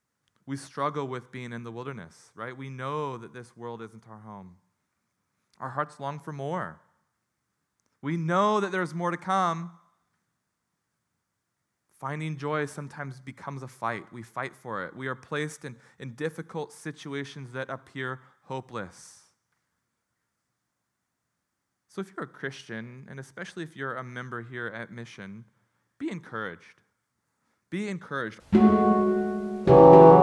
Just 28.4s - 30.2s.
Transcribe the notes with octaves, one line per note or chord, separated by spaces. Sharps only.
G#3 A3 F#4
C#3 E3 F#3 G4
F#4